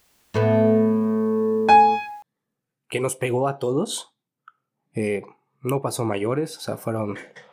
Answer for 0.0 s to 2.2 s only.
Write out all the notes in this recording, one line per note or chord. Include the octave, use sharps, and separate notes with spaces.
A2 A3 B3
G#5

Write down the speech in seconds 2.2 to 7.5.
que nos pegó a todos. Eh, no pasó mayores, o sea, fueron,